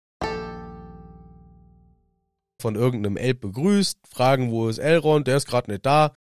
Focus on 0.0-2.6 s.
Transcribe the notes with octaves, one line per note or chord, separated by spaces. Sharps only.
D#1 A#1 G4 A4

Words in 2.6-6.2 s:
von irgendeinem Elb begrüßt, fragen, wo ist Elrond, der ist gerade nicht da.